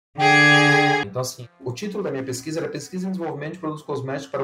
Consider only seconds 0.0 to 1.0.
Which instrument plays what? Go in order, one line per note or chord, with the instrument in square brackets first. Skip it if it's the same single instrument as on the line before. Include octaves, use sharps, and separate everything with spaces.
[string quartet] D3 G#4 G#6 [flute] G5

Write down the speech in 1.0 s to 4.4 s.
Então, assim, o título da minha pesquisa era Pesquisa em Desenvolvimento de Produtos Cosméticos para